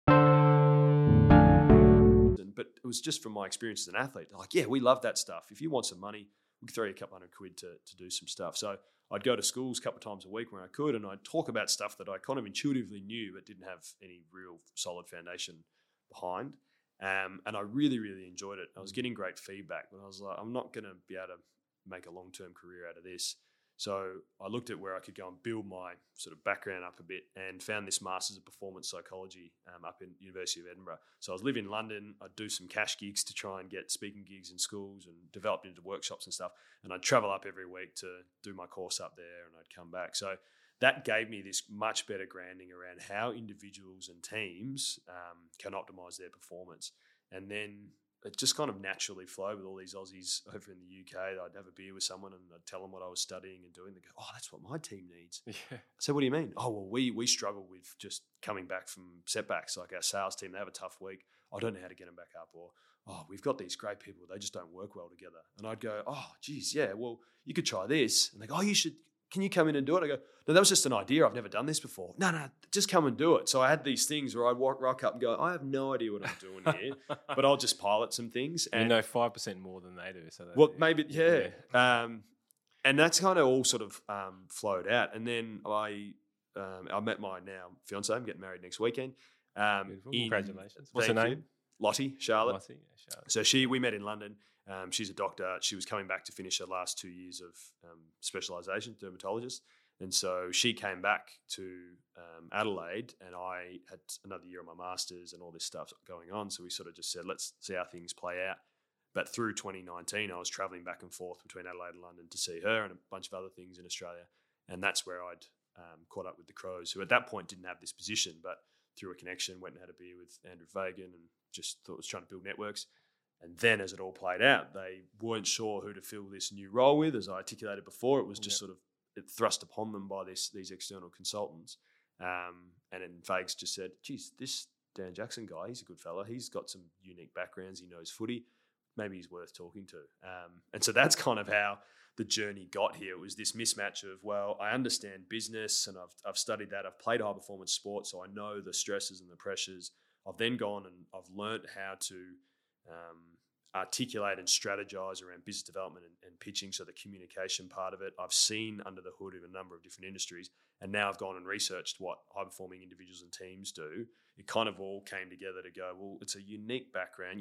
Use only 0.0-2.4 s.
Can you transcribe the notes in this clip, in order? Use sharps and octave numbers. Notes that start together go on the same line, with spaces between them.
D3 C5 E6
E2 A2
A1 F2 A2 D4 F5 G#5
B1 G#2 F#3 A3 F#4